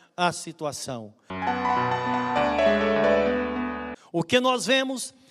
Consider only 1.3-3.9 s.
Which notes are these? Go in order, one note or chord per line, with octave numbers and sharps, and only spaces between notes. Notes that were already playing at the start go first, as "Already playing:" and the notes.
Already playing: F#2
G#5
B3 F#5 A5
B5
F#5 A5
B2
F#5 A5
B3
F#5 A5
D2 D5 F#5
C#5 E5
G#3
A4 C#5
D2
B4 D5
B3
B3